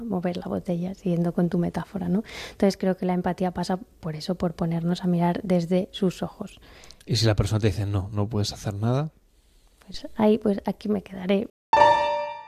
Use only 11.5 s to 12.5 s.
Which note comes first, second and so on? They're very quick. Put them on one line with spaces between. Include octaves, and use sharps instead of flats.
A5 D5 A#5